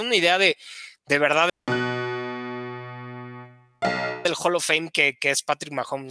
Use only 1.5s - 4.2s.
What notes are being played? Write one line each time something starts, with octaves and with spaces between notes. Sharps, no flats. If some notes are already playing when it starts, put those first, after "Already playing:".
B2 F#6
B1 F5